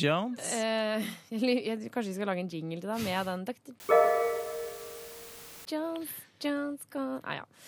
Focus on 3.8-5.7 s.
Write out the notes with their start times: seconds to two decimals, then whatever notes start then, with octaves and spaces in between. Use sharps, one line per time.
3.89 G#4 A#4 D#5 F5